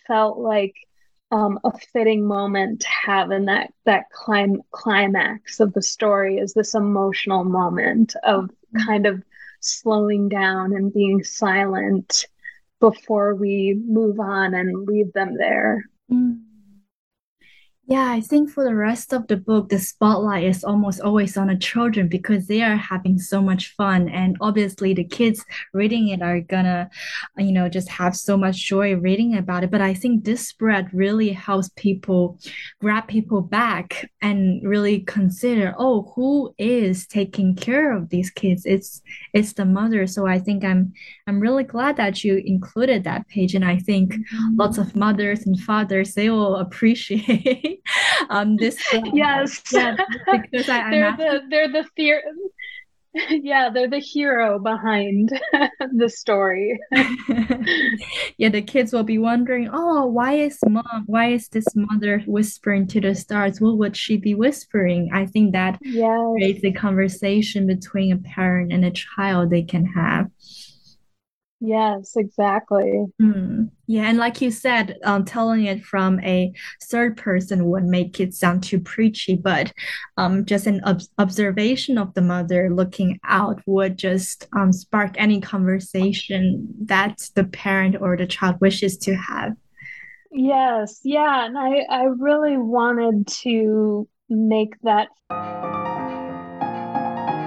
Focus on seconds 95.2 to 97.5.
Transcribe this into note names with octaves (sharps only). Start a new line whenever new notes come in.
G#2 F3 D#6
G#2 F3 D6
D6
A#5
F2 F3
F2 F3
A#2 F3 G#5
A#2 F3 G#5
G#5
A#5
D#3 F#3 G#5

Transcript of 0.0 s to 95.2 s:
felt like um, a fitting moment to have in that that clim- climax of the story is this emotional moment of kind of slowing down and being silent before we move on and leave them there. Mm. Yeah, I think for the rest of the book, the spotlight is almost always on the children because they are having so much fun. And obviously, the kids reading it are gonna, you know, just have so much joy reading about it. But I think this spread really helps people grab people back and really consider, oh, who is taking care of these kids? It's it's the mother. So I think I'm I'm really glad that you included that page. And I think mm-hmm. lots of mothers and fathers they will appreciate um this yes. yeah, because I, they're I'm the they're the fear yeah they're the hero behind the story. Yeah the kids will be wondering oh why is mom why is this mother whispering to the stars? What would she be whispering? I think that yes. creates a conversation between a parent and a child they can have Yes, exactly. Mm. Yeah, and like you said, um, telling it from a third person would make it sound too preachy, but um, just an ob observation of the mother looking out would just um, spark any conversation that the parent or the child wishes to have. Yes, yeah, and I, I really wanted to make that